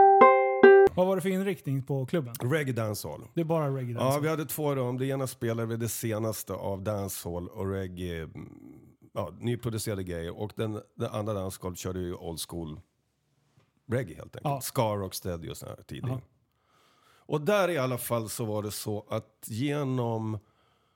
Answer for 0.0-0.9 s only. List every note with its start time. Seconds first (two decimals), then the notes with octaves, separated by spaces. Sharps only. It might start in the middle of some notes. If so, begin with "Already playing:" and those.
Already playing: G4
0.21 C5
0.63 G4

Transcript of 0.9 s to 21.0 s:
vad var det för inriktning på klubben? Reggae dancehall. Det är bara reggae Ja, dance. vi hade två rum. Det ena spelade vi det senaste av dancehall och reggae. mm, Ja, nyproducerade grejer. Och den, den andra dancehall körde ju old school reggae helt enkelt. Ja. Ska, rocksteady och sån här tidig. Ja. Och där i alla fall så var det så att genom